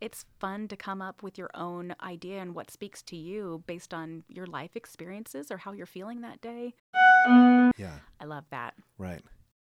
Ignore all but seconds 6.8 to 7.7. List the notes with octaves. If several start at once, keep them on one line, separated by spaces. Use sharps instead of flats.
F#5
B3